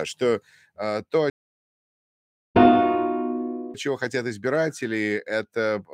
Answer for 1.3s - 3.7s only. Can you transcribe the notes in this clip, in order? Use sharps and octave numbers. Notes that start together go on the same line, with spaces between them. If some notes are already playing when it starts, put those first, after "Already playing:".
B3 D#4 F4 F#4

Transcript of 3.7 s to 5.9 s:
чего хотят избиратели, это